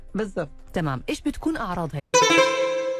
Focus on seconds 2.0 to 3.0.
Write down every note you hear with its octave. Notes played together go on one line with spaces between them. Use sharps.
B4
A4
E4
C5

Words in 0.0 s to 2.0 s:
بالضبط. تمام. إيش بتكون أعراضها